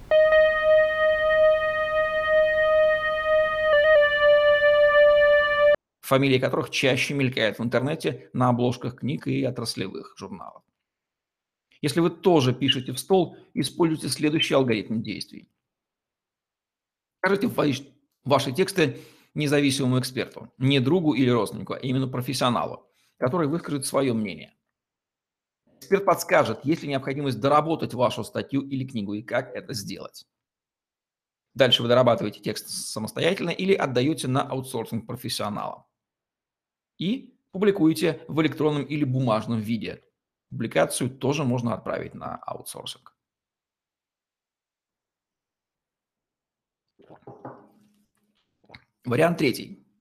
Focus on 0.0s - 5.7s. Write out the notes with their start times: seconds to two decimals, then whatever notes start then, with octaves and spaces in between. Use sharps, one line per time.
0.11 D#5
0.32 D#5
3.73 D5
3.84 D#5
3.95 D5